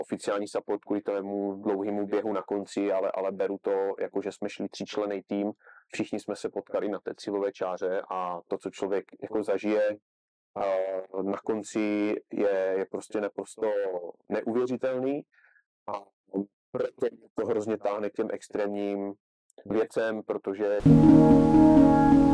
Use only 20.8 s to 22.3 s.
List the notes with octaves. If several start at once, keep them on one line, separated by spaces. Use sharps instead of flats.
D#3 A#3 C#4
D#4
C#4
C#4
D#4
C#4
C#4